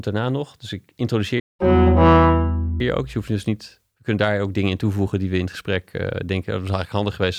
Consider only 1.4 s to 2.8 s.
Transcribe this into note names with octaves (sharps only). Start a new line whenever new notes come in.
E2 C#3 F#3 G3 B3
E3